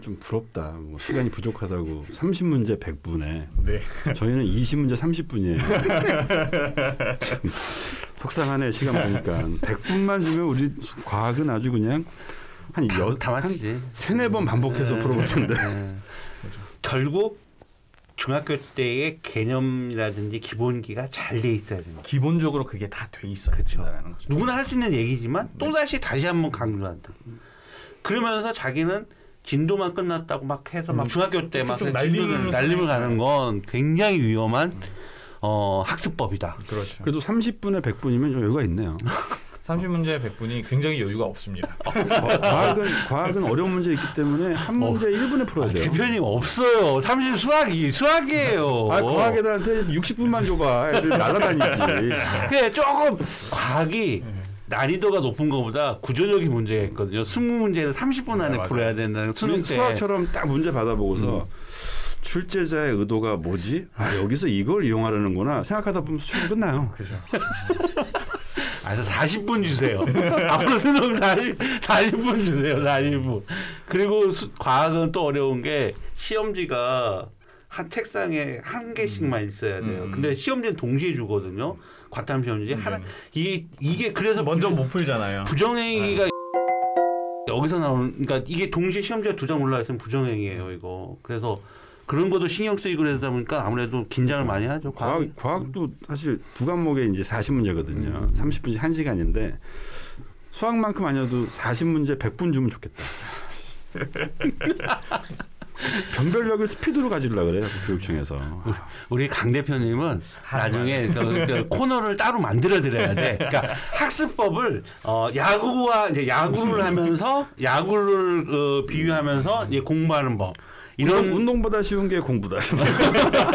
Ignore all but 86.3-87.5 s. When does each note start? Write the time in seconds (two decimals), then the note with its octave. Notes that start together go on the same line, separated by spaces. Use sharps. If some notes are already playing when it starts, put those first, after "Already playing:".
Already playing: F4 C5 C6
86.54 F4 C5 F#5
86.68 F#5
86.82 F#5
86.96 F4 C5 F5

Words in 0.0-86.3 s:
좀 부럽다. 뭐 시간이 부족하다고 30문제 100분에 네. 저희는 20문제 30분이에요. 속상하네 시간 보니까 100분만 주면 우리 과학은 아주 그냥 한 다, 여, 다한 맞지. 세네 번 반복해서 네. 풀어볼 텐데. 네. 결국 중학교 때의 개념이라든지 기본기가 잘돼 있어야 돼요. 기본적으로 그게 다돼 있어야 그쵸. 된다는 거죠. 누구나 할수 있는 얘기지만 또 다시 다시 한번 강조한다. 그러면서 자기는 진도만 끝났다고 막 해서 막 음, 중학교 때막 날리는 날림을 가는 건 굉장히 위험한 어, 학습법이다. 그렇죠. 그래도 30분에 100분이면 좀 여유가 있네요. 30문제 100분이 굉장히 여유가 없습니다. 과학은 과학은 어려운 문제 있기 때문에 한 문제 1분에 풀어야 돼요. 대표님 없어요. 30 수학이 수학이에요. 아, 과학 애들한테 60분만 줘봐. 애들 날아다니지. 그래 조금 과학이 난이도가 높은 것보다 구조적인 문제가 있거든요. 20문제를 30분 안에 네. 풀어야 된다는 수능 때. 수학처럼 딱 문제 받아보고서 출제자의 의도가 뭐지? 아, 여기서 이걸 이용하려는구나. 생각하다 보면 수능 끝나요. 그죠. 아, 그래서 40분 주세요. 앞으로 수능 40, 40분 주세요. 40분. 그리고 수, 과학은 또 어려운 게 시험지가 한 책상에 한 개씩만 있어야 돼요. 음. 근데 시험지는 동시에 주거든요. 과탐 시험지 하나 네. 이게 이게 그래서 먼저 부- 못 풀잖아요. 부정행위가